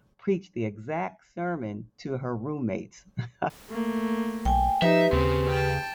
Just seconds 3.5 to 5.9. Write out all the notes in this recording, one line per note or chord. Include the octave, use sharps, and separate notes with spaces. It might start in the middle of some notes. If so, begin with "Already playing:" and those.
A3 A#3
B1 G5 G#5
F3 D#4 G4 B4 E5
D#2 C#3 C4
G5 A5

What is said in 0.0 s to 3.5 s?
preach the exact sermon to her roommates.